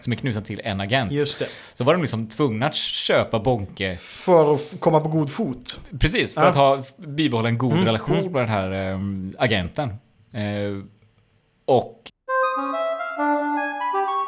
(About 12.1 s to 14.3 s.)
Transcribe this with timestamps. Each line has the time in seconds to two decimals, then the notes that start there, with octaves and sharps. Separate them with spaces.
12.28 C5
12.43 D#6
12.57 C#4
12.73 E5
12.99 F5
13.18 D4
13.41 D4
13.57 G#5
13.81 B5
13.94 G4
14.08 C#6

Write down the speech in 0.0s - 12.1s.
som är knutna till en agent. Just det. Så var de liksom tvungna att köpa Bonke För att komma på god fot. Precis, för Ja. att ha, bibehålla en god Mm, relation med den här ehm, agenten. Eh, och